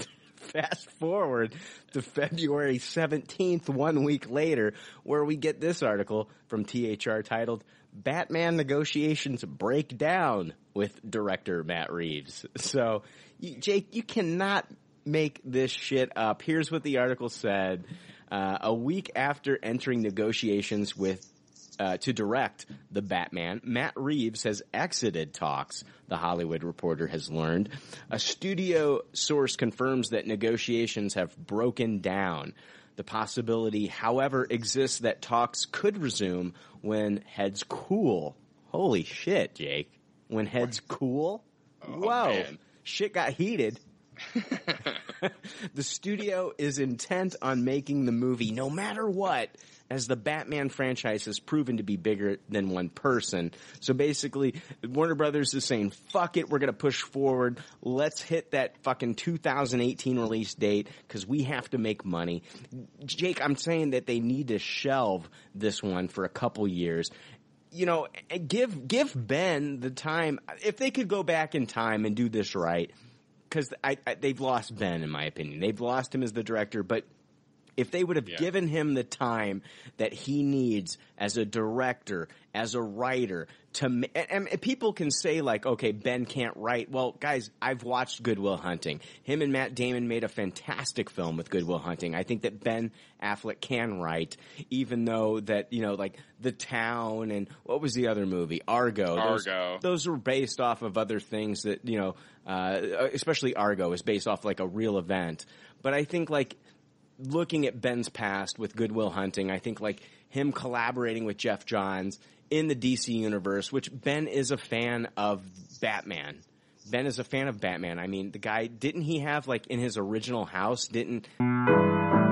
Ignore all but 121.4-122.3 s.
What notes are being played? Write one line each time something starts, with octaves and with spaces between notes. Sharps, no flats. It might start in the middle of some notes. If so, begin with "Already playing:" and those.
Already playing: B2
G2 E3 G#3 B4
A2 E3 G3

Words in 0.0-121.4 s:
fast forward to February 17th, one week later, where we get this article from THR titled Batman Negotiations Break Down with director Matt Reeves. So, you, Jake, you cannot make this shit up. Here's what the article said. Uh, a week after entering negotiations with uh, to direct the Batman, Matt Reeves has exited talks, the Hollywood Reporter has learned. A studio source confirms that negotiations have broken down. The possibility, however, exists that talks could resume when heads cool. Holy shit, Jake. When heads cool? Whoa. man. Shit got heated. the studio is intent on making the movie no matter what, as the Batman franchise has proven to be bigger than one person. So basically, Warner Brothers is saying, fuck it, we're gonna push forward. Let's hit that fucking 2018 release date, cause we have to make money. Jake, I'm saying that they need to shelve this one for a couple years you know, give give Ben the time. If they could go back in time and do this right, because they've lost Ben, in my opinion. They've lost him as the director, but if they would have Yeah. given him the time that he needs as a director, as a writer, to and, and people can say like, okay, Ben can't write. Well, guys, I've watched Good Will Hunting. Him and Matt Damon made a fantastic film with Good Will Hunting. I think that Ben Affleck can write, even though that you know, like The Town and what was the other movie, Argo. Those- Argo. those were based off of other things that you know, uh, especially Argo is based off like a real event. But I think like looking at Ben's past with Good Will Hunting, I think like him collaborating with Geoff Johns in the DC universe, which Ben is a fan of Batman. Ben is a fan of Batman. I mean, the guy didn't he have like in his original house didn't